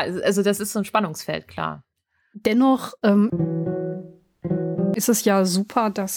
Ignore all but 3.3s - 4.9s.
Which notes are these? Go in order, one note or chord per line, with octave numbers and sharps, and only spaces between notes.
F3
E3 F#3
E3 F#3
F3
E3 F#3
F3 G3